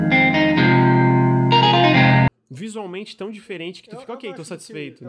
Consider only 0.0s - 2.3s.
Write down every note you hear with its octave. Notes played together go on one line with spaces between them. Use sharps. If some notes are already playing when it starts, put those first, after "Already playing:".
Already playing: F2 D#3 G#3
C4
D#4
C3 F3 G#3
A#4
G#4
F4
D#4
F2 C3 G#3 C4